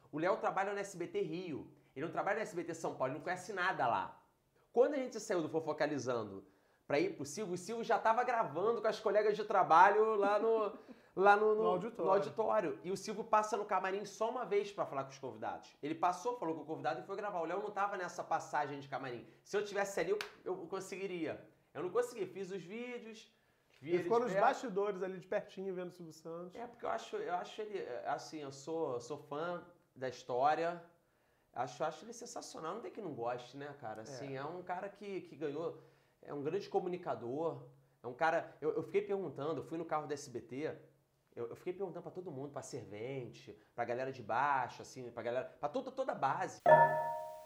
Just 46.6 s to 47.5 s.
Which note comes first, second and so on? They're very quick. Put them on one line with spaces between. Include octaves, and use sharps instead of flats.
F5 D#5 A#5